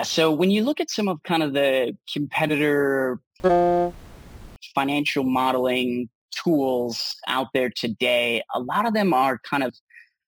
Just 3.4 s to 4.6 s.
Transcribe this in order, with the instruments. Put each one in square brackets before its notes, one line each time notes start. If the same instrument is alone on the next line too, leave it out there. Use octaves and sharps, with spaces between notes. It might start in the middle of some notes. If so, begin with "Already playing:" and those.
[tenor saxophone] F#3
F3